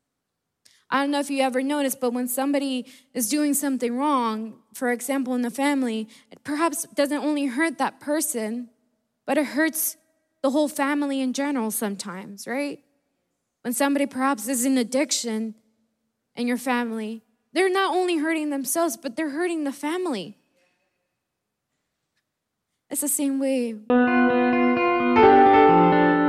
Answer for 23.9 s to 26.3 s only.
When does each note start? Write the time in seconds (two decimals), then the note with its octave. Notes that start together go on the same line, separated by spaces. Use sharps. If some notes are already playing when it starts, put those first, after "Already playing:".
Already playing: B3 B4
24.07 F4
24.30 B3
24.53 F4
24.77 F4
25.00 B3
25.16 A4
25.23 D4 G4
25.46 D4
25.53 A4
25.69 F3
25.92 D4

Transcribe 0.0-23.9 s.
I don't know if you ever noticed, but when somebody is doing something wrong, for example, in the family, it perhaps doesn't only hurt that person, but it hurts the whole family in general sometimes, right? When somebody perhaps is in addiction in your family, they're not only hurting themselves, but they're hurting the family. It's the same way